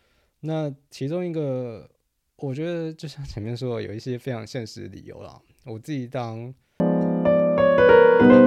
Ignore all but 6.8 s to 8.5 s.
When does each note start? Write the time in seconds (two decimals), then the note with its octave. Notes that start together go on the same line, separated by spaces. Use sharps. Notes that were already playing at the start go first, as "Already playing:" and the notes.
Already playing: F3 G#3 B3 D#4 D5
7.25 D5
7.58 C#5
7.78 B4
7.89 A#4
8.20 B2 G3 B3 D#4 B4
8.30 C5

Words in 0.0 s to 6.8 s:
那其中一个。我觉得就像前面说，有一些非常现实的理由啦。我自己当